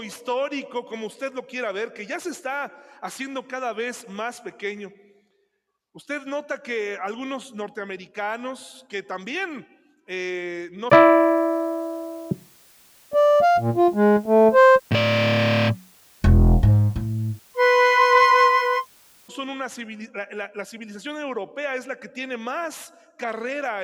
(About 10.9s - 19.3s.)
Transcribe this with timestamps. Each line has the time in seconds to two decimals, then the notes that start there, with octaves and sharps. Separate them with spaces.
10.91 E4 D5
13.14 D5
13.42 F5
13.58 A#2
13.76 F4
13.94 G#3
14.26 A3
14.54 C5
14.91 A2 D5
16.24 E1
16.63 G#2
16.96 A2
17.56 B4 C6